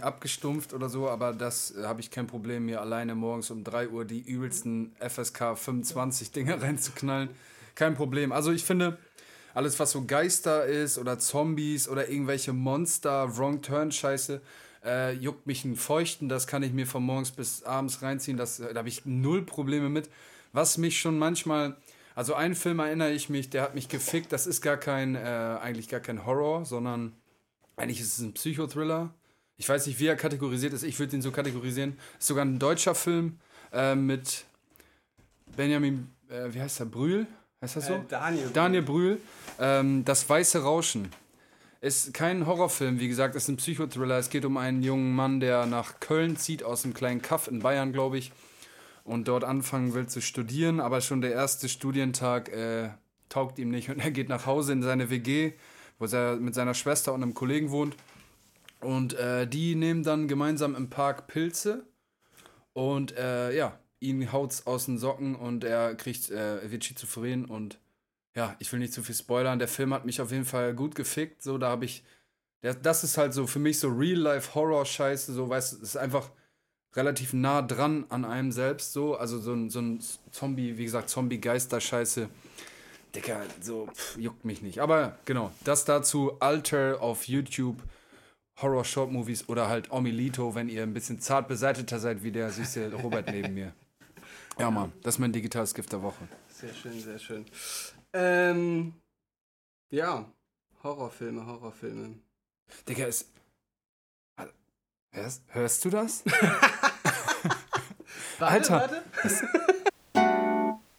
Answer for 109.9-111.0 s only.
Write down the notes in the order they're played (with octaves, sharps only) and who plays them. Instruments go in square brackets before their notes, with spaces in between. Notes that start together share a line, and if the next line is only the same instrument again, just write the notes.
[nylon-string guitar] G3 A3 B3 D4 F#4 F#5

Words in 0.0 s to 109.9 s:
abgestumpft oder so, aber das äh, habe ich kein Problem, mir alleine morgens um 3 Uhr die übelsten FSK 25 Dinger reinzuknallen. Kein Problem. Also ich finde, alles was so Geister ist oder Zombies oder irgendwelche Monster, Wrong Turn Scheiße, äh, juckt mich einen Feuchten, das kann ich mir von morgens bis abends reinziehen, das, äh, da habe ich null Probleme mit. Was mich schon manchmal also einen Film erinnere ich mich, der hat mich gefickt. Das ist gar kein, äh, eigentlich gar kein Horror, sondern eigentlich ist es ein Psychothriller. Ich weiß nicht, wie er kategorisiert ist. Ich würde ihn so kategorisieren. Ist sogar ein deutscher Film äh, mit Benjamin, äh, wie heißt er, Brühl? Heißt das so? Äh, Daniel. Daniel Brühl. Ähm, das Weiße Rauschen. Ist kein Horrorfilm, wie gesagt, ist ein Psychothriller. Es geht um einen jungen Mann, der nach Köln zieht, aus einem kleinen Kaff in Bayern, glaube ich und dort anfangen will zu studieren, aber schon der erste Studientag äh, taugt ihm nicht und er geht nach Hause in seine WG, wo er mit seiner Schwester und einem Kollegen wohnt. Und äh, die nehmen dann gemeinsam im Park Pilze und äh, ja, ihn haut's aus den Socken und er kriegt, äh, er wird schizophren und ja, ich will nicht zu viel spoilern. Der Film hat mich auf jeden Fall gut gefickt. So, da habe ich, der, das ist halt so für mich so Real-Life-Horror-Scheiße. So, weißt du, es ist einfach relativ nah dran an einem selbst, so. Also so ein, so ein Zombie, wie gesagt, Zombie-Geister-Scheiße. Dicker, so pff, juckt mich nicht. Aber genau, das dazu Alter auf YouTube. Horror-Short-Movies oder halt Omilito, wenn ihr ein bisschen zart beseiteter seid wie der süße Robert neben mir. Ja, Mann, das ist mein digitales Gift der Woche. Sehr schön, sehr schön. Ähm, ja, Horrorfilme, Horrorfilme. Digga, ist. Hörst, hörst du das? Alter.